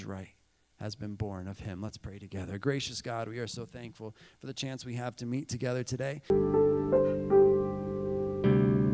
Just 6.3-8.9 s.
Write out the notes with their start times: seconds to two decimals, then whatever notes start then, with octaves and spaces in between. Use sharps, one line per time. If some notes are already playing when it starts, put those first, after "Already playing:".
Already playing: G1 G2 G3 D4 G4 A4
6.54 A4
6.92 C5
7.30 G4
8.44 D2 C3 G3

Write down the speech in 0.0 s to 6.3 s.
right has been born of him. Let's pray together. Gracious God, we are so thankful for the chance we have to meet together today,